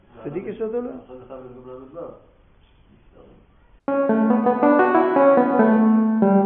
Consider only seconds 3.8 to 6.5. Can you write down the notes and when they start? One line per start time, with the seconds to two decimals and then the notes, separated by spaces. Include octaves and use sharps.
3.88 C#4
4.09 A3
4.30 B3
4.46 B3
4.63 D4
4.79 F#4
4.95 E4
5.16 C#4
5.37 B3
5.59 A3
6.22 G3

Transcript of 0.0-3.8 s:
צדיק עולם. חייב להיות גם ל"ו.